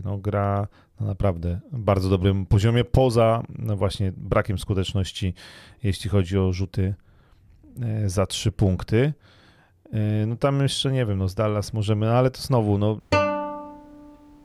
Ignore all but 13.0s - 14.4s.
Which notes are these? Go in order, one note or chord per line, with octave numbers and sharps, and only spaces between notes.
D4